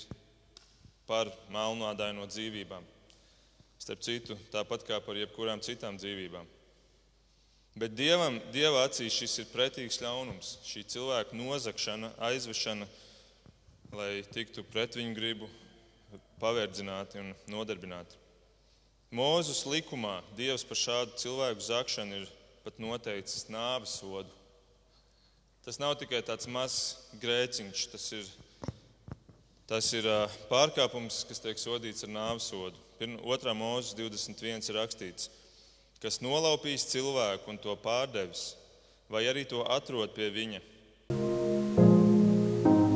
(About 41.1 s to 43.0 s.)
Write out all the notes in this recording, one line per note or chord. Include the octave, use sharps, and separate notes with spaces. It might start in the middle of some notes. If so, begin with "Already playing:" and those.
Already playing: C3 G#3 F4 A#4 D#5
A#2 F3 G#3 F4 G#4
G#2 G#3 C4 D#4